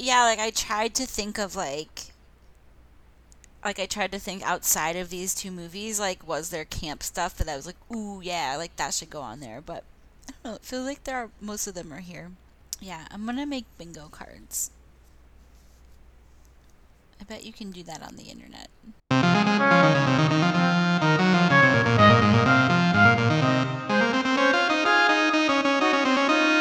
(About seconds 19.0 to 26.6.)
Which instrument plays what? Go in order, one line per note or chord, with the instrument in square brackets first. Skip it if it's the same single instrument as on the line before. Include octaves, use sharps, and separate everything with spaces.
[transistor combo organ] C3
F3
G#3
G#3
[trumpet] C#4
[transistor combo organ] F3
D#3
C#3
C3
D#3
D#3
F3
[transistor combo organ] F3 [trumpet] C4
[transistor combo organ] D#3 [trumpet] A#4
[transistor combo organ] F#3
F3
[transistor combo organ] C#3 [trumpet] C#5
[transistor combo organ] C3
A#2
A#2
[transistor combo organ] G#2 [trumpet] D#5
[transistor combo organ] A#2
G#2
A#2
[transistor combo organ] C3 [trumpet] F5
[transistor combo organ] F3
[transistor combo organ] G#2 [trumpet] F5
[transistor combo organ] A#2
A#2
D#3
[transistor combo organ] C3 [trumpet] D#5
[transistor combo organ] G#3 [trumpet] C5
[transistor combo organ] A#3
C4
C4
[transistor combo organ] C#4 [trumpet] C5
[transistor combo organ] F4
D#4
[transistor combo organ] F4 [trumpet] G#4
[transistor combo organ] D#4
D#4
C#4
C#4
[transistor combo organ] D#4 [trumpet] F#4
[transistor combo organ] C#4
C4
C#4
[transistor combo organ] D#4 [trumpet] F4